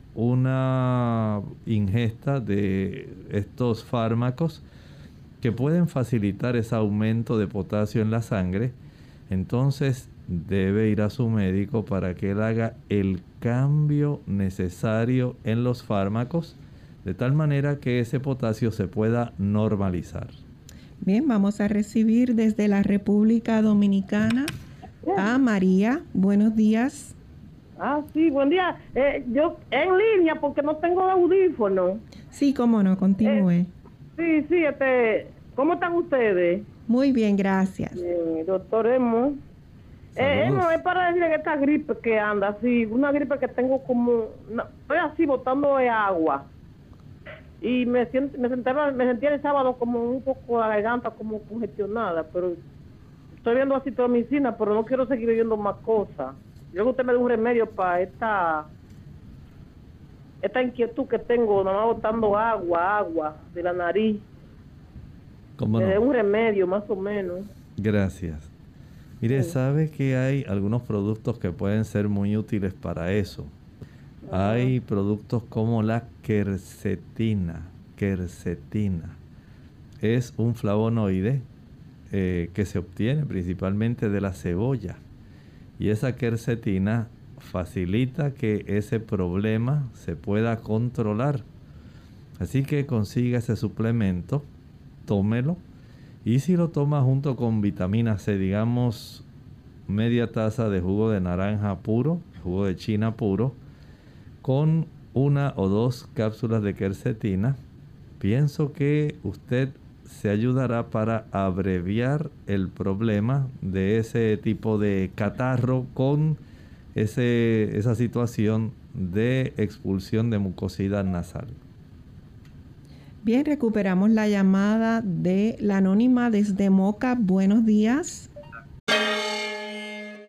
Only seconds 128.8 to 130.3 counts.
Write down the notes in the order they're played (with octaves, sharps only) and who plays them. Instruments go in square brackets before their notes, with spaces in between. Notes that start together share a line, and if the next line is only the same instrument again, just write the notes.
[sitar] G#3 D#5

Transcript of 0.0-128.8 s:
una ingesta de estos fármacos que pueden facilitar ese aumento de potasio en la sangre, entonces debe ir a su médico para que él haga el cambio necesario en los fármacos de tal manera que ese potasio se pueda normalizar. Bien, vamos a recibir desde la República Dominicana a María. Buenos días. Ah, sí, buen día. Eh, yo en línea porque no tengo audífono. Sí, cómo no, continúe. Eh, sí, sí, este, ¿cómo están ustedes? Muy bien, gracias. doctor Emo. Eh, es para decir esta gripe que anda así, una gripe que tengo como, estoy así botando de agua y me me sentía, me sentía el sábado como un poco la garganta como congestionada, pero estoy viendo medicina, pero no quiero seguir viendo más cosas. Yo que usted me dé un remedio para esta esta inquietud que tengo, nomás botando agua, agua de la nariz. ¿Cómo me dé un remedio, más o menos. Gracias. Mire, sabe que hay algunos productos que pueden ser muy útiles para eso. Hay productos como la quercetina. Quercetina es un flavonoide eh, que se obtiene principalmente de la cebolla. Y esa quercetina facilita que ese problema se pueda controlar. Así que consiga ese suplemento, tómelo. Y si lo toma junto con vitamina C, digamos media taza de jugo de naranja puro, jugo de china puro, con una o dos cápsulas de quercetina, pienso que usted se ayudará para abreviar el problema de ese tipo de catarro con ese, esa situación de expulsión de mucosidad nasal. Bien, recuperamos la llamada de la anónima desde Moca. Buenos días.